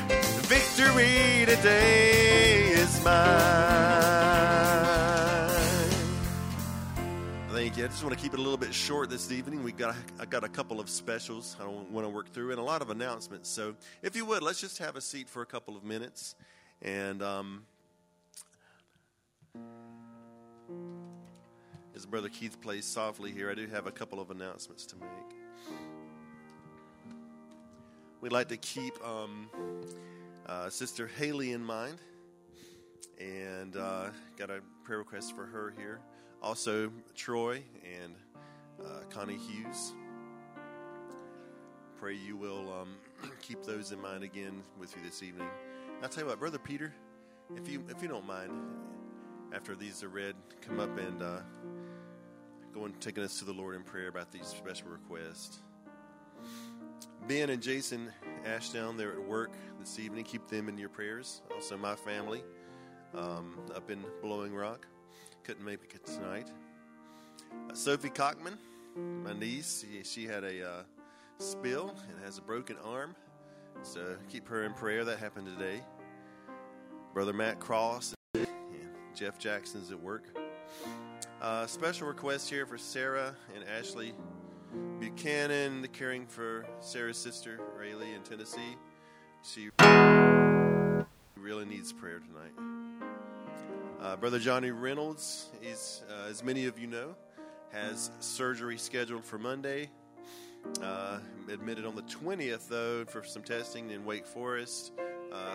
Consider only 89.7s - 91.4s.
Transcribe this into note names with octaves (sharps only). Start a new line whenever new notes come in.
E2 B2 G#3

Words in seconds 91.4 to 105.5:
really needs prayer tonight. Uh, Brother Johnny Reynolds, he's, uh, as many of you know, has surgery scheduled for Monday. Uh, admitted on the 20th, though, for some testing in Wake Forest uh,